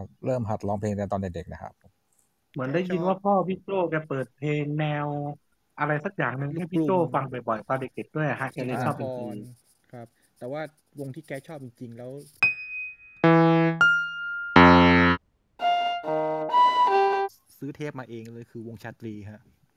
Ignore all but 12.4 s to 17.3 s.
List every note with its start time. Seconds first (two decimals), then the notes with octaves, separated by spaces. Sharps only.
12.43 D#7
13.24 E3
13.81 F6
14.56 F2
15.61 F5
16.05 D#3
16.51 B5
16.90 G4